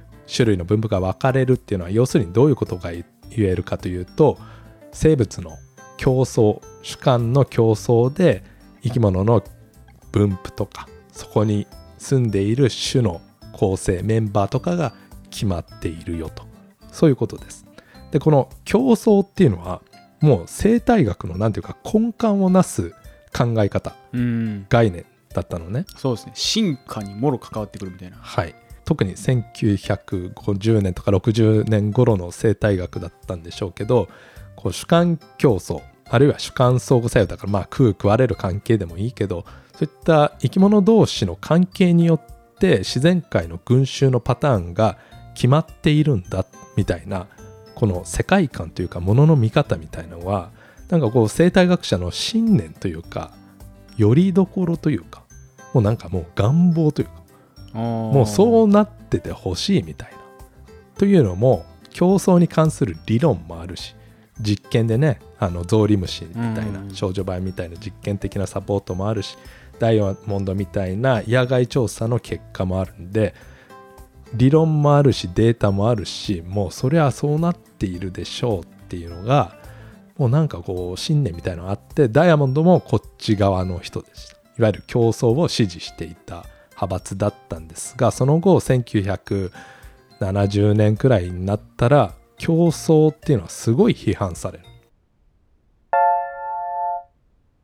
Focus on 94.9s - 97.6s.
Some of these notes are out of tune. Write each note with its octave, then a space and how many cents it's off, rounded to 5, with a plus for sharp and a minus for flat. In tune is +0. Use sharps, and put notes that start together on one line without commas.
C#5 +0 F5 +0 A5 +0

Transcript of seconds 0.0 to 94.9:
種類の分布が分かれるっていうのは要するにどういうことが言えるかというと生物の競争主観の競争で生き物の分布とかそこに住んでいる種の構成メンバーとかが決まっているよと。そういうことです。でこの競争っていうのはもう生態学の何ていうか根幹をなす考え方うん。概念だったのね。そうですね。進化にもろ関わってくるみたいな。はい。特に1950年とか60年頃の生態学だったんでしょうけど こう主観競争あるいは主観相互作用だからまあ食う食われる関係でもいいけどそういった生き物同士の関係によって自然界の群衆のパターンが決まっているんだみたいなこの世界観というかものの見方みたいなのはなんかこう生態学者の信念というかよりどころというかもうなんかもう願望というかもうそうなっててほしいみたいな。というのも競争に関する理論もあるし実験でねあのゾウリムシみたいなうん。少女版みたいな実験的なサポートもあるしダイヤモンドみたいな野外調査の結果もあるんで理論もあるしデータもあるしもうそりゃそうなっているでしょうっていうのが もうなんかこう信念みたいなのがあってダイヤモンドもこっち側の人でしたいわゆる競争を支持していた派閥だったんですがその後1970年くらいになったら競争っていうのはすごい批判される。